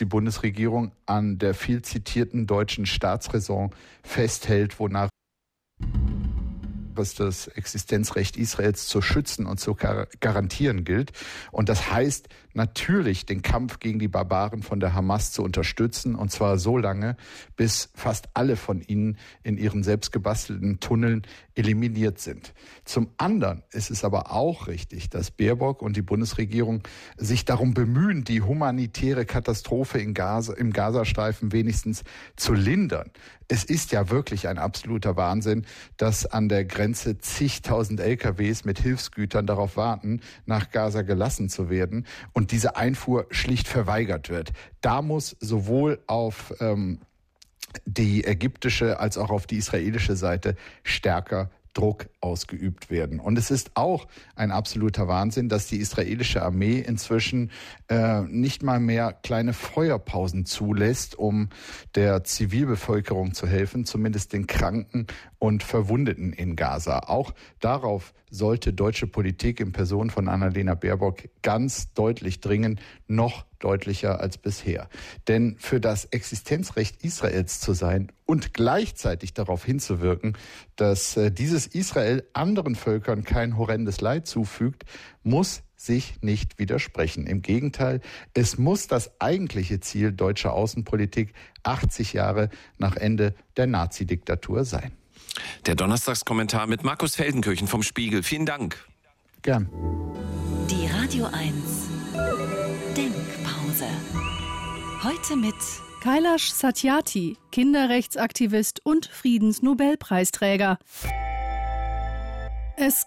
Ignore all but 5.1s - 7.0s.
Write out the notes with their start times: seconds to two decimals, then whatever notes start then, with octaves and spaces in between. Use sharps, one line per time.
5.80 D#1 A2
5.94 C2 G#2
6.08 D1 A1
6.21 A1 D#2
6.38 F#3
6.63 E1